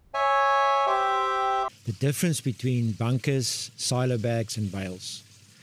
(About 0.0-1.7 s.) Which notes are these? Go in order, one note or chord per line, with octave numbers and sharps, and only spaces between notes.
C#5 E5 G#5
G4 C5 E5 G5